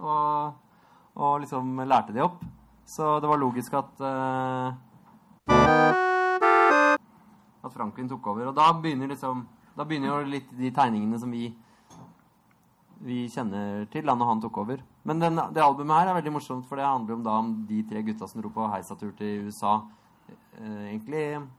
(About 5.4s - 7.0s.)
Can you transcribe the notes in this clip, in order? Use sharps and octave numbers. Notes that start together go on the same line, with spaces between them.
D2 B2 D4 B5 D6
D#3 B3 G5
F#4
F4 G4 A4
D4 C5 D#6